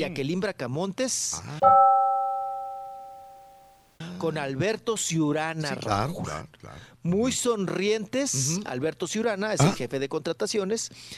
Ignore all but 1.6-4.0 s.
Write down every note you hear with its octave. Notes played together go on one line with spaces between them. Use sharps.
C#5 G5 E6